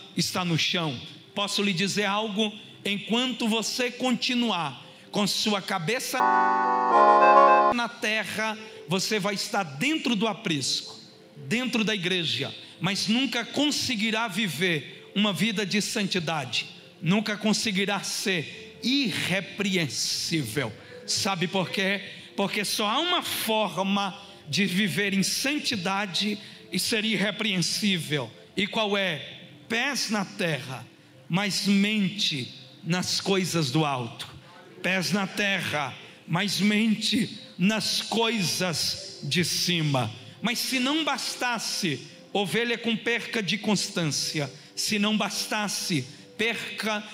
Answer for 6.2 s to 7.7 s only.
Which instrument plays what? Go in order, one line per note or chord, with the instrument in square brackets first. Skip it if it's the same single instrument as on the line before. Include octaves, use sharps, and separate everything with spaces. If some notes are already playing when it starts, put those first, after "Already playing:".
Already playing: [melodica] G3 B3 D4 F#4 B4
G#3 C#4 F4 A#4
A#4
C5
C#5
C5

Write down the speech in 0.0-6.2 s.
está no chão. Posso lhe dizer algo? Enquanto você continuar com sua cabeça